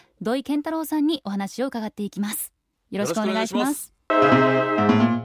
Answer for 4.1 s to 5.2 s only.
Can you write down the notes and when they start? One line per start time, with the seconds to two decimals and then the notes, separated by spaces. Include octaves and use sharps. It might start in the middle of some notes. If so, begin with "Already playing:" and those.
Already playing: D#4 G#4 C5 E5
4.22 C#3
4.32 C3
4.78 G#2
4.89 A2
5.00 A#2